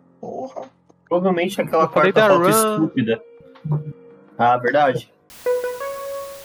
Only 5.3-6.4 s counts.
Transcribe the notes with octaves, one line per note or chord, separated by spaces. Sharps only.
B4
B4
C#5